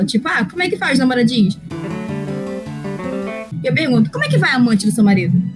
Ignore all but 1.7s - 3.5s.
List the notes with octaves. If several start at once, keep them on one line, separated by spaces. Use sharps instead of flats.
D3 E3
G3
F#3 A3
D3 G3
G3 C4
A3
D3
G3 A3
F#3 C4
G3
A3 C4